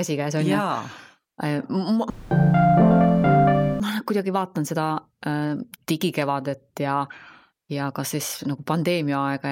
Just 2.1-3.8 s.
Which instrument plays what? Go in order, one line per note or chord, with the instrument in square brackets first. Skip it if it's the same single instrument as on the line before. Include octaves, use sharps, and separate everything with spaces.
[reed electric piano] D3 F3 D4 G5
F5
F3 A3 C4 D5
F5
D5
D3 G3 C4 F5
D5